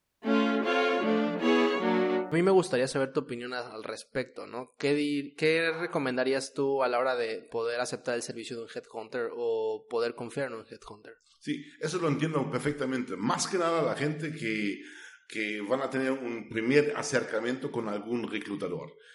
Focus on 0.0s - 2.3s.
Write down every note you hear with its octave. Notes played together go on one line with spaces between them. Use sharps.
A3 C#4 F4
C4 F4 A4 C#5
F3 A3 D4
B3 E4 G#4 C#5
F#3 A#3 D4 F#4